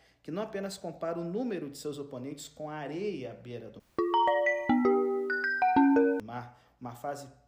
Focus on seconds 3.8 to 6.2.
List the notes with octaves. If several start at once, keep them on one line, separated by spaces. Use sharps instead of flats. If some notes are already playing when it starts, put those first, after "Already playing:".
F4
A#5
D5
B6
B3
G4
F#6
G6
F#5
C#4
A#4